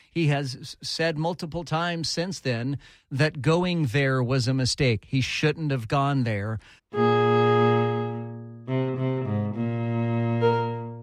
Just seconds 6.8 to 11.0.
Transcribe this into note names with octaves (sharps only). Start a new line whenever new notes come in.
A#2 G#4
C3
C3
G#2
A#2
A#4